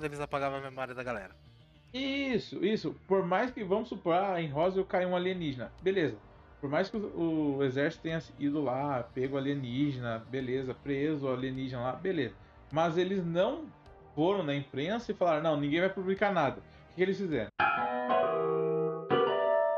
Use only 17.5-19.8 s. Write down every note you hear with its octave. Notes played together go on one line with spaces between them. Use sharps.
F5 G5 G#5 E6
B3 D#5
B4 C#5 E5 F#5 C6
E3 G4 A#4 C#6 D#6
B3 G4 A#4 B4
D5 E5 A#5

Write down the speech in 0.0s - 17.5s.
eles apagavam a memória da galera. Isso, isso. Por mais que, vamos supor, ah, em Roswell caiu um alienígena. Beleza. Por mais que o, o exército tenha ido lá, pego o alienígena, beleza, preso o alienígena lá, beleza. Mas eles não foram na imprensa e falaram, não, ninguém vai publicar nada. O que, que eles fizeram?